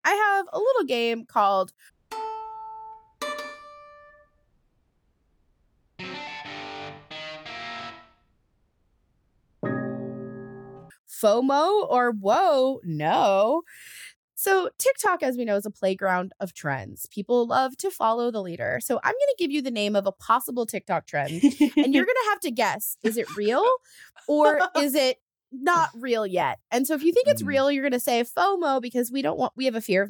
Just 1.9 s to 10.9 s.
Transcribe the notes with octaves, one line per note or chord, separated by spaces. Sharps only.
A4
D5
D5
F#3 C4
D4
F#5 A5
G2 D3
D#3
A#3 E4
A1 C3 A3 D#6 G#6 A#6